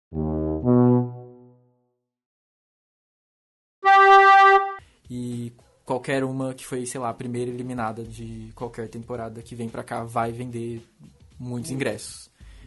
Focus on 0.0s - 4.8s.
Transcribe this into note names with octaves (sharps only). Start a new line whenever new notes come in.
D#2
B2
G4